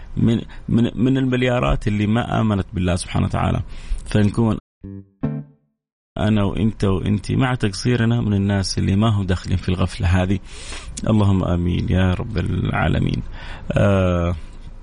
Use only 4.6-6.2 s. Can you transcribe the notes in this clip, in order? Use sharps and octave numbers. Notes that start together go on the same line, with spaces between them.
G2
D3 A3 C4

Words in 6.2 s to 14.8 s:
أنا وأنت وأنت مع تقصيرنا من الناس اللي ما هم داخلين في الغفلة هذه. اللهم آمين يا رب العالمين. آه